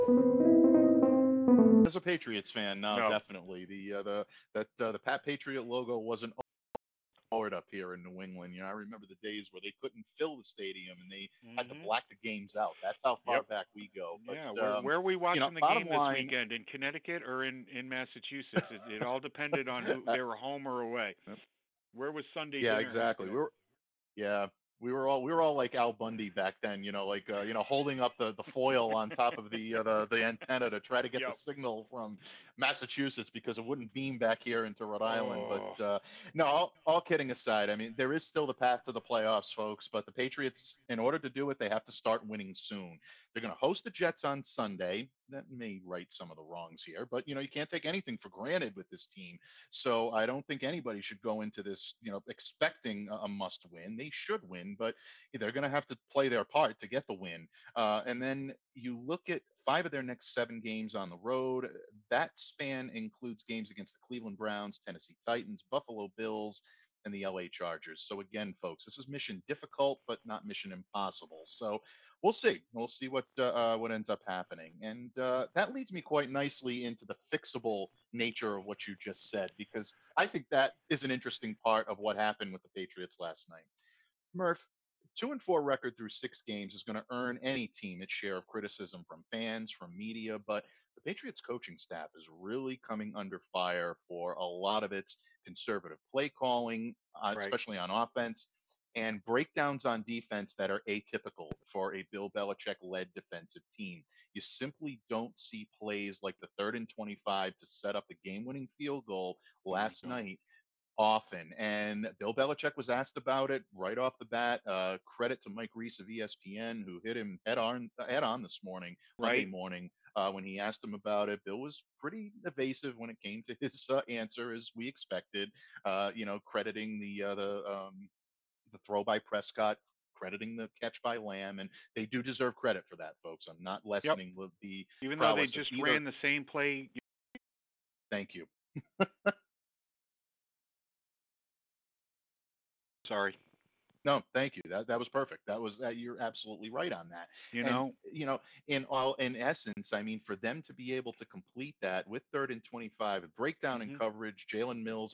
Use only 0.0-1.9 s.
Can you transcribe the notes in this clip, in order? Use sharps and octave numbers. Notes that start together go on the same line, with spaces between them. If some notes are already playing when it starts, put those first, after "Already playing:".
Already playing: B4
B3
C4
D#4
E4
C4
D#4
C4
B3
A3